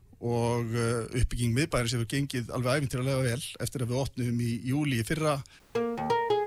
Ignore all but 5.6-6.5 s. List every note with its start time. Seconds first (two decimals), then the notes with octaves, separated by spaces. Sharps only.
5.75 A#3
5.97 D#2
6.10 A#4
6.30 G#4